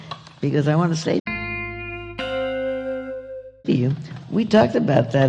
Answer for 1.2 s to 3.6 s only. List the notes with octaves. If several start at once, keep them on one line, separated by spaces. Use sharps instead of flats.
G#1 C#2 A3 F4
C4 C5 F5 F#5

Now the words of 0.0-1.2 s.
Because I want to say